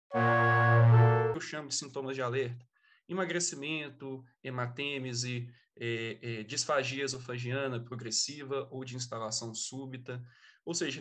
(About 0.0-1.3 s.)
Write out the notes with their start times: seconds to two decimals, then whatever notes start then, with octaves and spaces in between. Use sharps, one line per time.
0.14 A#2 C#5 F#5
0.91 A#3 F#4 A4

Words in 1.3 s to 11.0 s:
eu chamo de sintomas de alerta? Emagrecimento, hematêmese, é, é, disfagia esofagiana progressiva ou de instalação súbita. Ou seja,